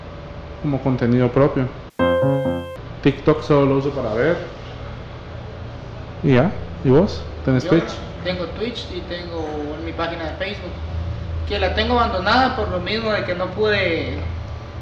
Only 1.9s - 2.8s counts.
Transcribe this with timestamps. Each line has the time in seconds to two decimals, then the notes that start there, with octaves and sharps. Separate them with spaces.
1.99 F2 C5
2.22 C#3
2.45 F2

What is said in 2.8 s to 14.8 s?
TikTok solo lo uso para ver. Y ya. ¿Y vos? ¿Tenés Twitch? Tengo Twitch y tengo mi página de Facebook. Que la tengo abandonada por lo mismo de que no pude